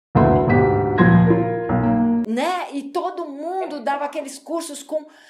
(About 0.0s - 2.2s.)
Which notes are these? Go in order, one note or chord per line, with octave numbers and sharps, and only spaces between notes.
F#1 D2 A3 B4 E5 C6
D2 G#2 B2 G4 B6
D#1 C#2 F3 C6 G#6 A#6
F4 A#4
B1
A#3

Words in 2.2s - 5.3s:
Né? E todo mundo é. dava aqueles cursos com